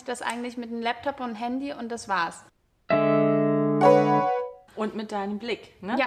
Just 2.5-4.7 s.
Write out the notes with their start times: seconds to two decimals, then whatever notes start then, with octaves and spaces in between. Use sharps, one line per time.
2.90 D3 G#3 E5
3.81 B4 C#5 F#5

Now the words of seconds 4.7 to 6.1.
Und mit deinem Blick, ne? Ja.